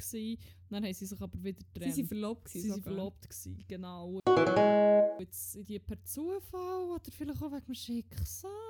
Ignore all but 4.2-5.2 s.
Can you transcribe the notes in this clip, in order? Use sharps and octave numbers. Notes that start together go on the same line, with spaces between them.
F#4
E3
F#3
G#3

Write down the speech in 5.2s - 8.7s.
Jetzt die per Zufall oder vielleicht auch wegen dem Schicksal.